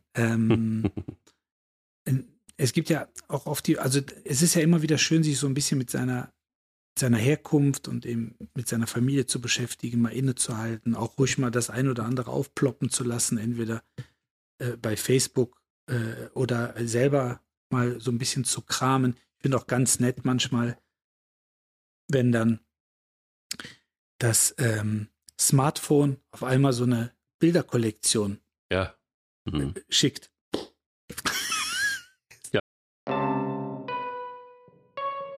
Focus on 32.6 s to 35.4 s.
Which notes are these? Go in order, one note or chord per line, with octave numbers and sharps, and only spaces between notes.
C#2 C3 A5
B4
C#5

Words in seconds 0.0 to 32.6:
Ähm, es gibt ja auch oft die, also es ist ja immer wieder schön, sich so ein bisschen mit seiner seiner Herkunft und eben mit seiner Familie zu beschäftigen, mal innezuhalten, auch ruhig mal das ein oder andere aufploppen zu lassen, entweder äh, bei Facebook äh, oder selber mal so ein bisschen zu kramen. Ich finde auch ganz nett manchmal, wenn dann das ähm, Smartphone auf einmal so eine Bilderkollektion ja. mhm. schickt. ja.